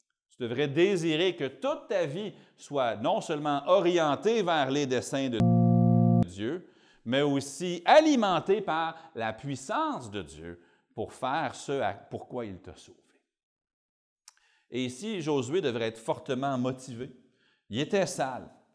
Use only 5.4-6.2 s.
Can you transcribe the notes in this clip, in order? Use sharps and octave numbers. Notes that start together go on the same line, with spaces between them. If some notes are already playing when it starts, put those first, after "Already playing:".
Already playing: A#2 F3 A#3